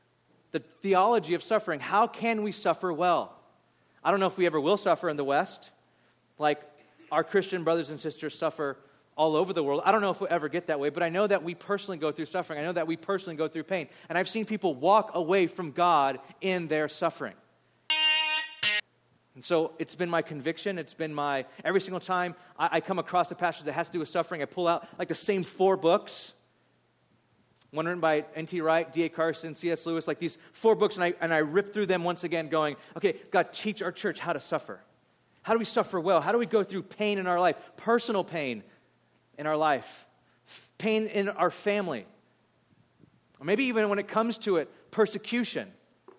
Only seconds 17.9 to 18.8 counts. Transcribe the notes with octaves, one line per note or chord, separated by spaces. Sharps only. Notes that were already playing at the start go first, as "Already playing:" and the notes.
Already playing: D#4
G#3